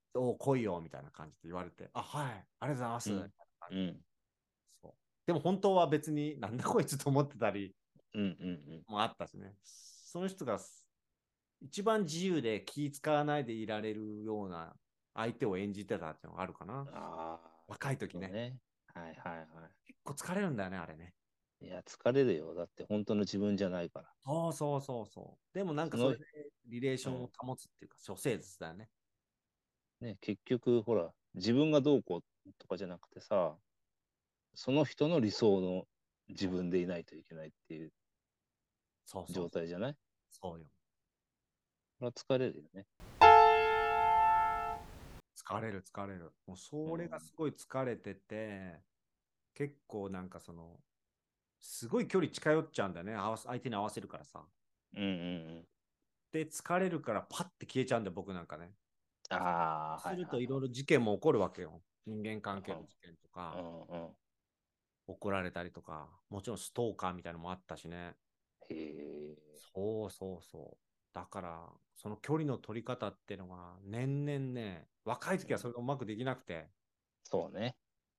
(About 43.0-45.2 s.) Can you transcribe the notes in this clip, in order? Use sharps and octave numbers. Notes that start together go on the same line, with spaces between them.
A4 F5 G#5 A5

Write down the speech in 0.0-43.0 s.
おう来いよみたいな感じで言われて、あ、はい、ありがとうございます。うん。そうでも本当は別になんだこいつと思ってたりもあったしね。その人が一番自由で気使わないでいられるような相手を演じてたっていうのがあるかな。若い時ねね。はいはいは結構疲れるんだよね、あれね。い。いや、疲れるよ。だって本当の自分じゃないから。そうそうそうそう。でもなんかそれでリレーションを保つっていうか、処世術だよね。ね、結局、ほら、自分がどうこうとかじゃなくてさ、その人の理想の自分でいないといけないっていう状態じゃない？そうよ。それは疲れるよね。